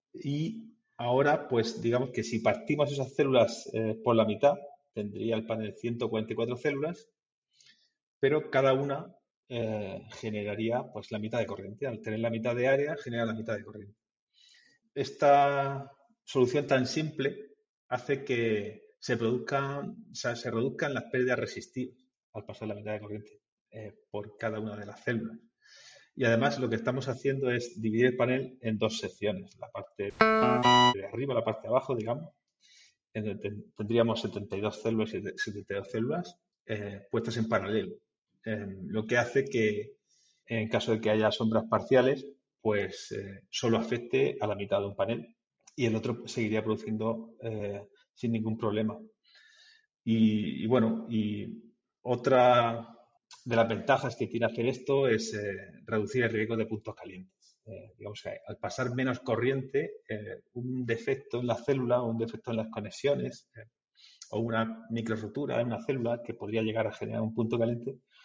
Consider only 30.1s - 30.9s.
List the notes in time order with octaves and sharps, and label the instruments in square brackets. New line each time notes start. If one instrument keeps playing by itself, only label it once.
[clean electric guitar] A3
B2
[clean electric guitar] B2 [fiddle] B5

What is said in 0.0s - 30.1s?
y ahora, pues digamos que si partimos esas células por la mitad, tendría el panel 144 células pero cada una eh, generaría pues la mitad de corriente. Al tener la mitad de área, genera la mitad de corriente. Esta solución tan simple hace que se produzcan, se reduzcan las pérdidas resistivas al pasar la mitad de corriente eh, por cada una de las células. Y además lo que estamos haciendo es dividir el panel en dos secciones, la parte